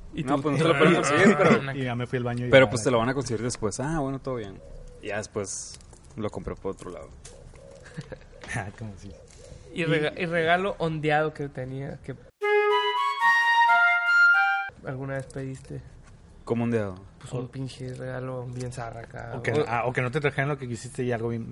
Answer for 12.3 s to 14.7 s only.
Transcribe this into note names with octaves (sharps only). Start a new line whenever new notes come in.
G#4
B5
C#6
A#5
F5
F6
G5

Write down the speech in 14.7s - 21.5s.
alguna vez pediste. Como un dedo. Pues un pinche regalo bien zarra acá. O que, O- ah, o que no te trajeron lo que quisiste y algo bien